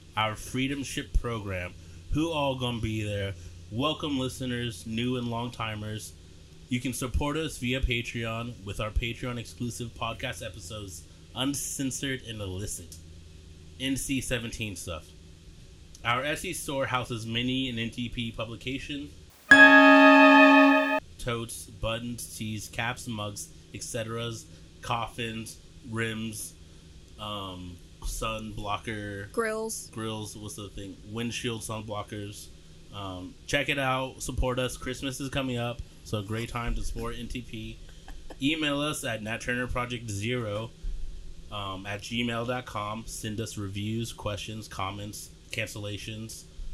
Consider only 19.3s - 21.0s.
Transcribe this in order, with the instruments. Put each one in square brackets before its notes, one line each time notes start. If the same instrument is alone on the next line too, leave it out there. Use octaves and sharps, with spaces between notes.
[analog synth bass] C#4 [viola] D#5 A5 [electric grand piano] G#6